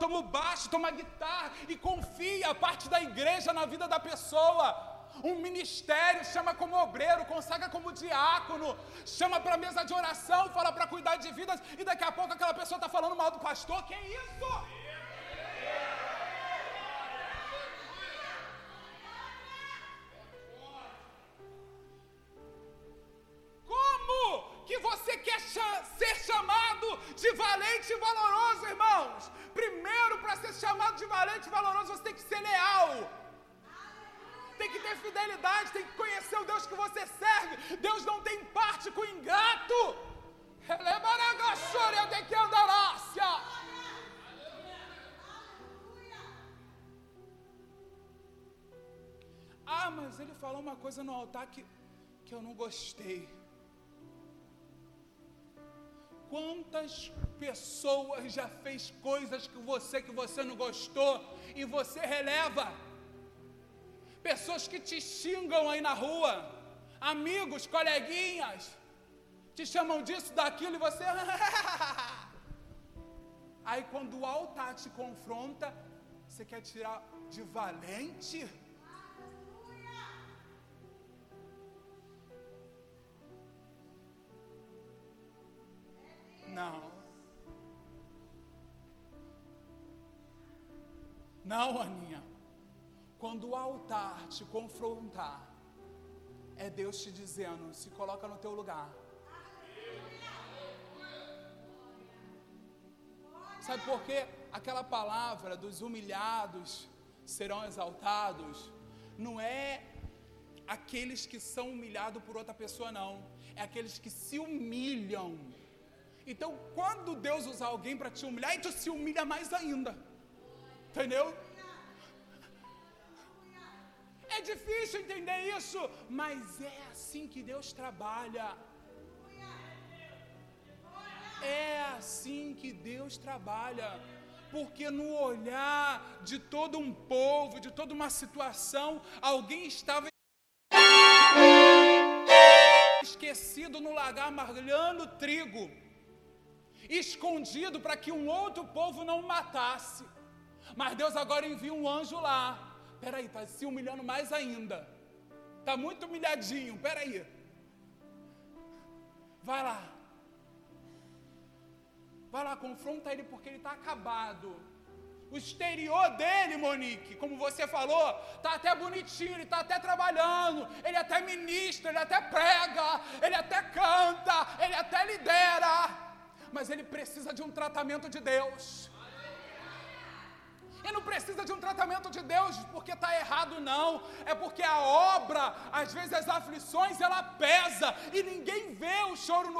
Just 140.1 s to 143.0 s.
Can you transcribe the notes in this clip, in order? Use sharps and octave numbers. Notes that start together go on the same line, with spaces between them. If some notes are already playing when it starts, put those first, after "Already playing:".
G4 A5 C#6 F6
D4 F4 C#5
C#5 D5 E5 G5 A#5